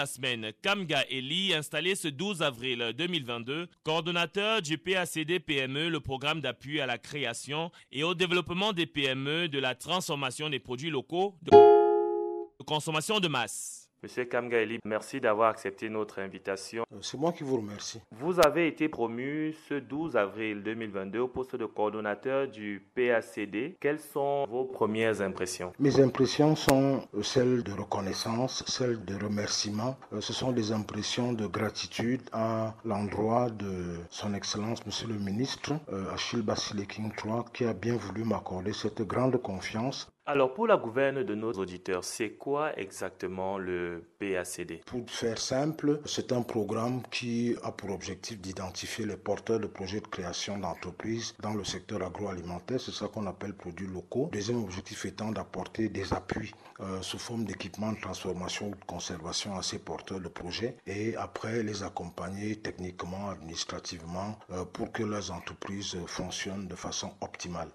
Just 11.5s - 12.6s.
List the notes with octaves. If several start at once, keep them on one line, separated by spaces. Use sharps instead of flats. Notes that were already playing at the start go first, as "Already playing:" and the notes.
F4 G#4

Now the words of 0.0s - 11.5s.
la semaine, Kamga Eli, installé ce 12 avril 2022, coordonnateur du PACD PME, le programme d'appui à la création et au développement des PME de la transformation des produits locaux de